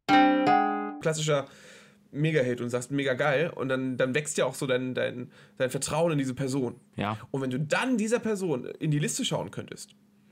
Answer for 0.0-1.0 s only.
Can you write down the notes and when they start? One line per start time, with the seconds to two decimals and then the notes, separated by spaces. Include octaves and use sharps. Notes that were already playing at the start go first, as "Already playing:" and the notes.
0.09 G3 C4 D4 G5
0.47 G#3 F#5 G5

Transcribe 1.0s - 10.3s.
klassischer Mega-Hit und sagst, mega geil. Und dann, dann wächst ja auch so dein, dein, dein Vertrauen in diese Person. Ja. Und wenn du dann dieser Person in die Liste schauen könntest